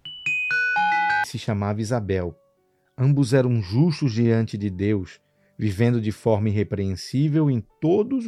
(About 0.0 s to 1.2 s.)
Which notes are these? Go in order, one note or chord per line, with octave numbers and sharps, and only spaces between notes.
F#7
D#7
F#6
G#5
B6
G6